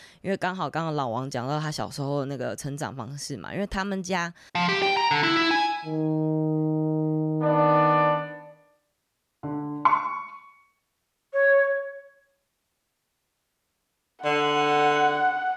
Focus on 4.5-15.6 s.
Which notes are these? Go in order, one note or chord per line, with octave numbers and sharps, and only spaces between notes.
F3
G4
G5
A#5
D3
E4
E4
G#5
D#3
B3 D4 D5
D3
C#6
C#5
D3 F#5